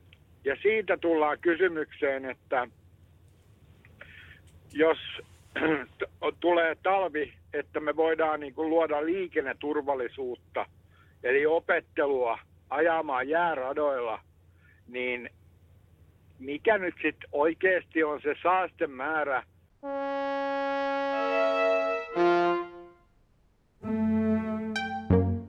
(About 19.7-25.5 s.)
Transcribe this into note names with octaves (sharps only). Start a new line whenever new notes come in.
C#4
A#4 E5
F3 F4
F#2 A3
G5
F#2 A#3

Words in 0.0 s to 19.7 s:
Ja siitä tullaan kysymykseen, että jos tulee talvi, että me voidaan niin kuin luoda liikenneturvallisuutta, eli opettelua ajamaan jääradoilla, niin mikä nyt sitten oikeasti on se saastemäärä,